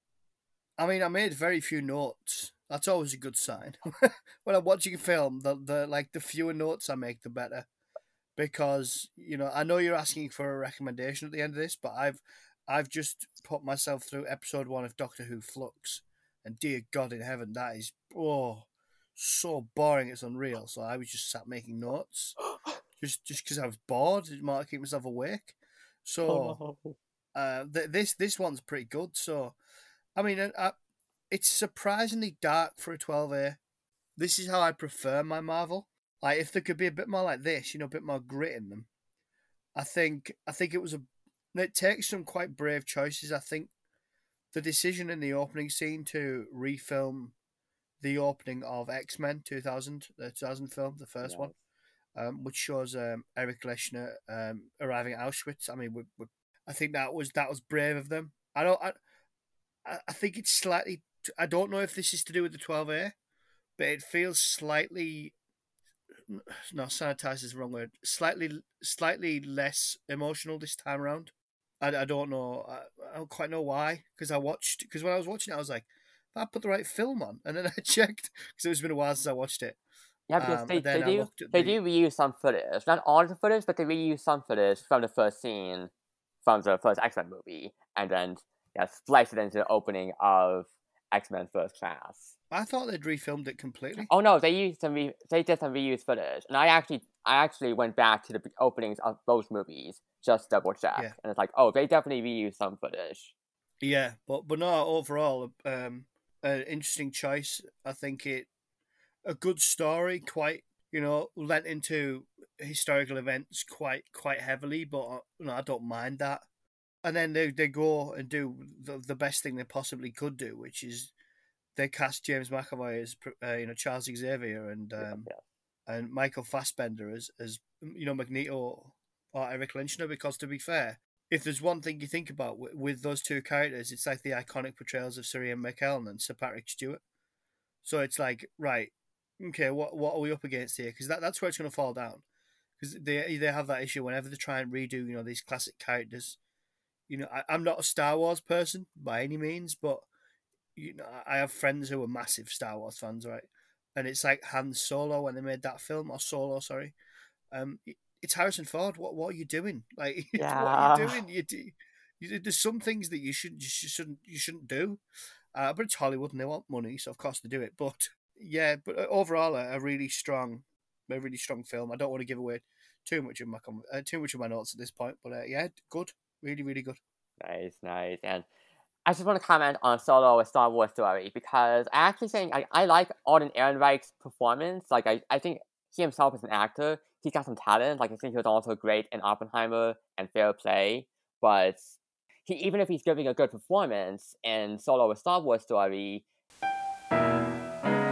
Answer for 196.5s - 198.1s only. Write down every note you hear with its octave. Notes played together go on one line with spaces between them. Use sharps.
G5
E2 B2 A#3 E4 E5
C#3 G#3 B3 D#4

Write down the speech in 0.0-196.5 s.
I mean, I made very few notes. That's always a good sign. when I'm watching a film, the the like the fewer notes I make, the better. Because you know, I know you're asking for a recommendation at the end of this, but I've I've just put myself through episode one of Doctor Who Flux, and dear God in heaven, that is oh so boring. It's unreal. So I was just sat making notes, just just because I was bored. Didn't want to keep myself awake. So uh, th- this this one's pretty good. So, I mean, uh, uh, it's surprisingly dark for a twelve A. This is how I prefer my Marvel. Like, if there could be a bit more like this, you know, a bit more grit in them. I think I think it was a. It takes some quite brave choices. I think the decision in the opening scene to refilm the opening of X Men two thousand, the two thousand film, the first one, um, which shows um, Eric Lehnsherr um, arriving at Auschwitz. I mean, we, we, I think that was that was brave of them. I don't. I, I- think it's slightly. I don't know if this is to do with the twelve A, but it feels slightly. No, sanitized is the wrong word. Slightly, slightly less emotional this time around. I, I don't know. I, I don't quite know why. Because I watched. Because when I was watching it, I was like, I put the right film on?" And then I checked because it's been a while since I watched it. Yeah, because Um, they, they do they the- do reuse some footage. Not all of the footage, but they reuse some footage from the first scene from the first X Men movie, and then yeah, splice it into the opening of X Men First Class. I thought they'd refilmed it completely. Oh no, they used some re- they did some reused footage, and I actually I actually went back to the openings of both movies just double check, Yeah. and it's like oh they definitely reused some footage. Yeah, but but no, overall, um, an interesting choice. I think it a good story, quite you know, lent into historical events quite quite heavily, but uh, you know, I don't mind that. And then they they go and do the the best thing they possibly could do, which is they cast James McAvoy as uh, you know Charles Xavier and um, yeah. and Michael Fassbender as as you know Magneto or Eric Lehnsherr. Because to be fair, if there's one thing you think about with, with those two characters, it's like the iconic portrayals of Sir Ian McKellen and Sir Patrick Stewart. So it's like right, okay, what what are we up against here? Because that, that's where it's going to fall down. Because they they have that issue whenever they try and redo you know these classic characters. You know, I, I'm not a Star Wars person by any means, but you know, I have friends who are massive Star Wars fans, right? And it's like Han Solo when they made that film, or Solo, sorry. Um, it's Harrison Ford. What what are you doing? Like, what are you doing? You, do, you there's some things that you shouldn't you shouldn't you shouldn't do. Uh, but it's Hollywood and they want money, so of course they do it. But yeah, but uh, overall, a, a, really strong, a really strong film. I don't want to give away too much of my uh, too much of my notes at this point, but uh, yeah, good, really, really good. Nice, nice, and I just want to comment on Solo: A Star Wars Story because I actually think I, I like Alden Ehrenreich's performance. Like I, I think he himself is an actor. He's got some talent. Like I think he was also great in Oppenheimer and Fair Play. But he, even if he's giving a good performance in Solo: A Star Wars Story,